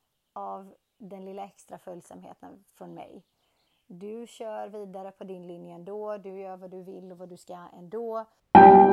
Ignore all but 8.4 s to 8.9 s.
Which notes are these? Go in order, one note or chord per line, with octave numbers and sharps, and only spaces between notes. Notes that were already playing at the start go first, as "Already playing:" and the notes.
G3 G5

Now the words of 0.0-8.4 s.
av den lilla extra följsamheten från mig. Du kör vidare på din linje ändå, du gör vad du vill och vad du ska ändå.